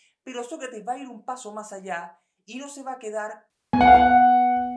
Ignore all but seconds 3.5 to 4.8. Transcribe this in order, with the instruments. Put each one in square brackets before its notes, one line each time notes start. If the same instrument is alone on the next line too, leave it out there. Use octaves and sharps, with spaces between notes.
[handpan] B3 [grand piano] G#5
[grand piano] F#5
F5
F#5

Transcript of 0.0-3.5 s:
Pero Sócrates va a ir un paso más allá y no se va a quedar